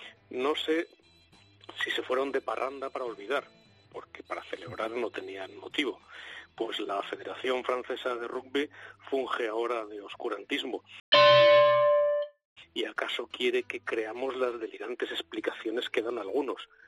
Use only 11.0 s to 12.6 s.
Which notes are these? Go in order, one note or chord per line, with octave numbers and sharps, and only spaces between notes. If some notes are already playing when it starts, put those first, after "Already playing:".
D5 C6